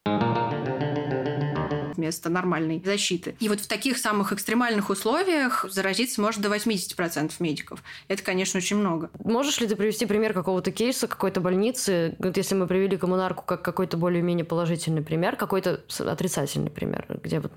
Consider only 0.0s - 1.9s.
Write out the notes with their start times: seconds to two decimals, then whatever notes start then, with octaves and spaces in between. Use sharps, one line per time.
0.06 G#2 G#3
0.21 A#2 A#3
0.35 A#2 A#3
0.51 D3
0.66 C3
0.81 D3
0.96 D3
1.11 C3
1.26 D3
1.41 D3
1.55 D#2 D#3
1.71 D3